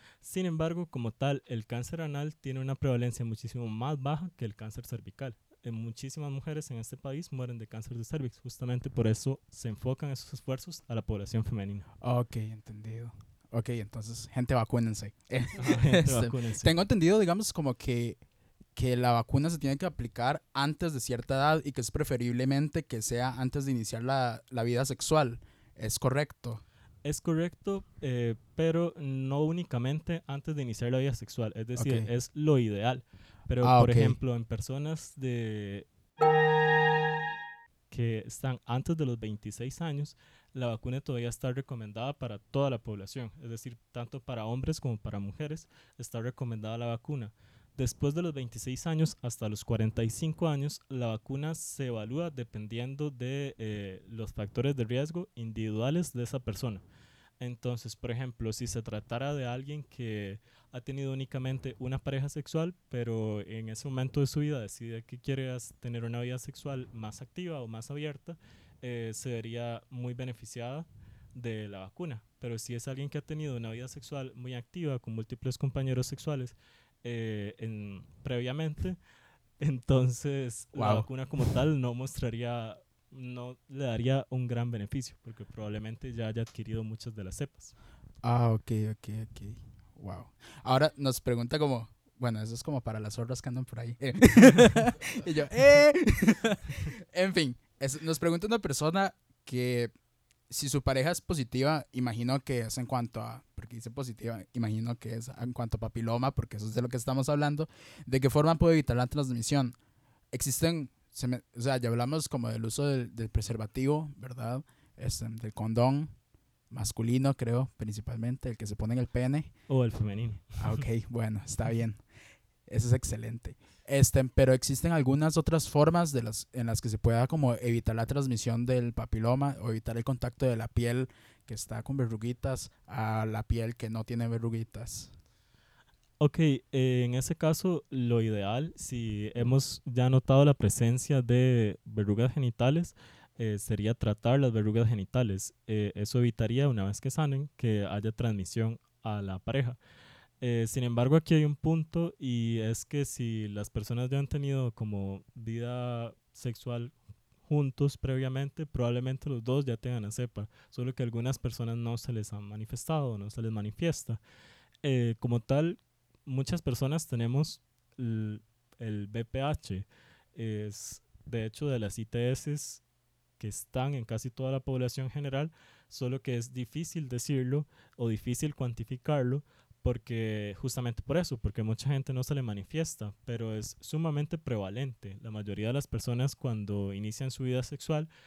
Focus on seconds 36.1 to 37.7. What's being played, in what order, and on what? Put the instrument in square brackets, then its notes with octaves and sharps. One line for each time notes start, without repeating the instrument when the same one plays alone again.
[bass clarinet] D#3 [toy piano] A#4 G5 [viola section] G#5 A#5